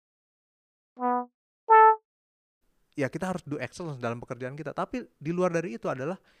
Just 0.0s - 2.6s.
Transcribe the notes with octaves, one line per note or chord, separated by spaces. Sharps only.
B3
A4